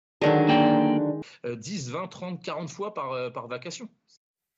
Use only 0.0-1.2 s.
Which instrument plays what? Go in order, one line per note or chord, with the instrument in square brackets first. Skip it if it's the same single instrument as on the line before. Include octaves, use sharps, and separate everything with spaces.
[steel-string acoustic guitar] D3 F#3 D4 [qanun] D#3 G#3
[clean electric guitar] A#3 D5 G5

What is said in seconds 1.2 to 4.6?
10, 20, 30, 40 fois par, par vacation.